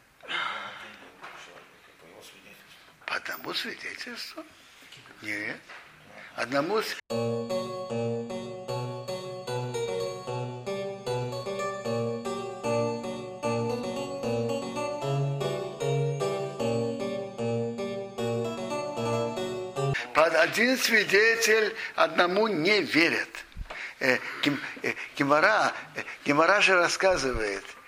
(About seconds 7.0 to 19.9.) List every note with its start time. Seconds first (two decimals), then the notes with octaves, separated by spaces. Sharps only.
7.10 A#2 C#5
7.50 F#3 C#5
7.90 A#2
8.30 F#3
8.68 B2 C#5
9.08 F#3 C#5
9.47 B2 B4
9.74 A#4
9.88 F#3
10.00 C#5
10.27 B2
10.67 G3
11.07 B2 B4
11.32 C#5
11.46 G3
11.59 D5
11.85 A#2 C#5
12.25 F#3 G4
12.64 A#2 D4
13.04 F#3
13.43 A#2 D4
13.70 B3
13.84 F#3
13.96 C#4
14.23 A#2 B3
14.49 C#4
14.62 F#3
14.76 D4
15.02 C#3 E4
15.41 E3 G3 F#4
15.80 C#3 A#4
16.20 E3 G3 G4
16.60 A#2 C#4
17.00 G3
17.39 A#2
17.78 G3
18.18 A#2 F#4
18.45 E4
18.58 F#3
18.70 D4
18.97 A#2 E4
19.06 D4
19.13 E4
19.37 F#3 F#4
19.76 C#3 G4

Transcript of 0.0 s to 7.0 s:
По свидетельству. По одному свидетельству? Нет. Одному,